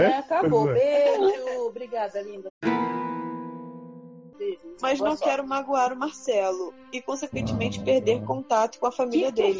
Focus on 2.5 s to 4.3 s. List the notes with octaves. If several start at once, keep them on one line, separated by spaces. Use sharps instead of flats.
E3 F3 A#3 B3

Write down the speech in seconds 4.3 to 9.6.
Beijo. Mas Boa não sorte. quero magoar o Marcelo e, consequentemente, perder contato com a família que, que eu dele.